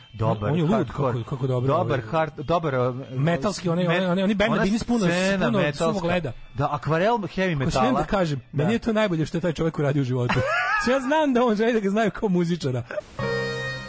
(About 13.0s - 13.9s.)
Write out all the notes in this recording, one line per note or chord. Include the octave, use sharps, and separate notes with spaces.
C3 G3 A#4 C5 C#5 D#5